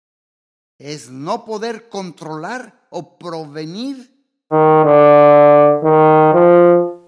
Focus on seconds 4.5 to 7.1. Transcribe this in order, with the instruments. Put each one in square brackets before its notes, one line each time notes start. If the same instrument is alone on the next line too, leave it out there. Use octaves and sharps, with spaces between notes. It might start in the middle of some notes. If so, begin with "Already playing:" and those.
Already playing: [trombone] D#3
D3
D#3
F3